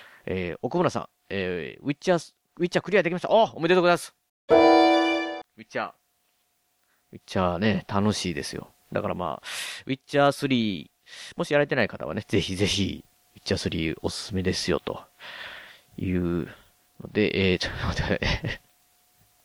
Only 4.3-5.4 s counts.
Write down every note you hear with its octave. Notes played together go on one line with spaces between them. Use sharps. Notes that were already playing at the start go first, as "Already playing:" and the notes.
E4 G#4 A#4 B4 D5 F#5 G5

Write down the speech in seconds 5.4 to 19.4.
ウィッチャー。ウィッチャーね、楽しいですよ。だからまあ、ウィッチャー3、もしやられてない方はね、ぜひぜひ、ウィッチャー3おすすめですよ、と いうので、えー、ちょっと待って、